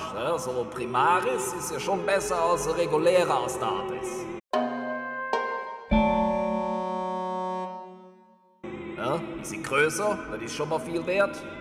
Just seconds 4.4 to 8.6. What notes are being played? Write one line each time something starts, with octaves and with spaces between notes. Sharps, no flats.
C#3 B3 C5 D#5
A#4
F#3 A3 D5 A5